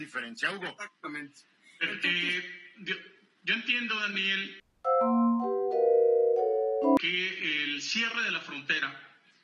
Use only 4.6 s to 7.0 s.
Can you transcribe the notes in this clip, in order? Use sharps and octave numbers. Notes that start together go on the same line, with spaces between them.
C5 F5 F#5 E6
A#3 C6
G4 B4 F#5
F#4 A#4 B4 D#5 F5
A4 C#5 F#5
C#4 D#4 C5 E5 B5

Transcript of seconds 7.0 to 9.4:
que el cierre de la frontera